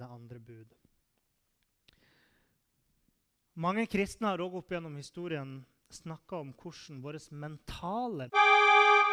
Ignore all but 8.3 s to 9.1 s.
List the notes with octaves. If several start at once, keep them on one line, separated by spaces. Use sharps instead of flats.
G#4 G5 D6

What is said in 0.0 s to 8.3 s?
det andre bud. Mange kristne har òg opp gjennom historien snakka om hvordan våre mentale